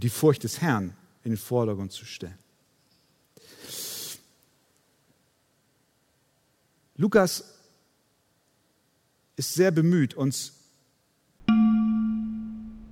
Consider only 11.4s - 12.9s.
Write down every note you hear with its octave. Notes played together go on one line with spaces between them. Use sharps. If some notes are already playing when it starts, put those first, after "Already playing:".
A3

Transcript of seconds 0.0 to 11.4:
die Furcht des Herrn in den Vordergrund zu stellen. Lukas ist sehr bemüht, uns